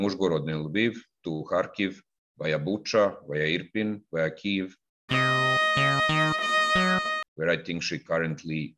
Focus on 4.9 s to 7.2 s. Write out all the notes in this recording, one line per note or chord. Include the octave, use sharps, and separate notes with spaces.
C3 D#5
C#3
D#3
D#5
F#3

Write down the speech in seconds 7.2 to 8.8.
where I think she currently